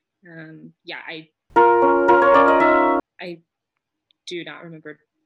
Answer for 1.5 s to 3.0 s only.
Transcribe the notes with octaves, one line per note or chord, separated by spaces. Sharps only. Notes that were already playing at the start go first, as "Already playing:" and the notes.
F4 A#4
C#4
F4 A#4
C#5
C#4 D5
D#5
D#4 E5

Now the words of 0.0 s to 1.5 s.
Um, yeah, I